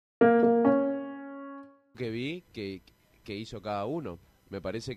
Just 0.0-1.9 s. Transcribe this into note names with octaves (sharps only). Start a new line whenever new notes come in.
A#3
A#3
C#4